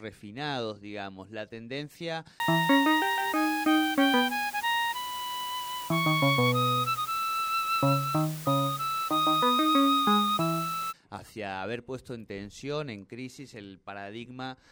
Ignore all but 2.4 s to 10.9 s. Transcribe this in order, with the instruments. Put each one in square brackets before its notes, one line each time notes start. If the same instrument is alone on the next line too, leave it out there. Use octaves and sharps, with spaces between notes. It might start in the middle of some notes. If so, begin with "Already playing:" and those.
Already playing: [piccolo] A#5
[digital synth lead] E3
C#4
D#4
G4
G4
[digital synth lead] D#4 [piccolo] G#5
[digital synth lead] D#4 [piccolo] G5
[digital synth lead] C#4 [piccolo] G5
[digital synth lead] B3
[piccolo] G#5
G#5
A#5
B5
[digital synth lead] E3 [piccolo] C#6
[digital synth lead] D#3
C#3
B2
[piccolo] D#6
E6
D#6
E6
[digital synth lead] C#3
D#3
[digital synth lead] C#3 [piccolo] D#6
[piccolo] E6
[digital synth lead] D#3 [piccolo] D#6
[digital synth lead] D#3
B3
D#4
C#4
G#3
[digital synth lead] E3 [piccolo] E6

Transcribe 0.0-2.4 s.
refinados, digamos. La tendencia